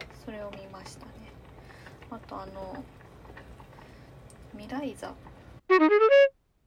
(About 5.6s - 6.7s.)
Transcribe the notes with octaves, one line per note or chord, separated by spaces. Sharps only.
F#4
D#4
G#4
A4
C#5